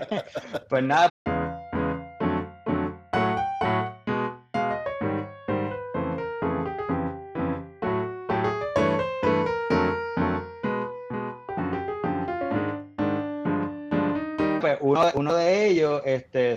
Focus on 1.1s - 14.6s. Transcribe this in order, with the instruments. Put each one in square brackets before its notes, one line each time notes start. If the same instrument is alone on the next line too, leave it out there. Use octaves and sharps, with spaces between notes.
[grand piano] E2 C#3 E3 G#3 F5
E2 C#3 E3 G#3
F2 D3 F#3 A3
F2 D3 F#3 A3
A2 F#3 A3 F#5
G5
A2 F#3 A3 F#5
B2 G#3
B2 G#3 F5
D#5
C#5
G#2 D#3 G3
G#2 D#3 G3 C5
B4
F2 C#3 E3 A3 C5
A#4
F2 C#3 E3 A3 G#4
G4
G#4
F2 C#3 E3 G4
F2 C#3 E3
A2 F#3 A3 F#4
A2 F#3 A3 G4
G#4
D5
G2 E3 A3 C#5
C5
G2 E3 A3 B4
A#4
F2 D3 F#3 A3 A#4
F2 D3 F#3 A3
B2 G#3 B4
B2 G#3
G4
F#2 D3 F3 F#4
G4
G#4
F#2 D3 F3 G4
F4
C#4
G#2 D#3 G#3 D4
G#2 D#3 G#3 D4
G2 D3 F3 G#3
G2 D3 F3 G#3 D4
D#4
D#3 G3 D#4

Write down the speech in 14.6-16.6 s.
pues uno, uno de ellos este,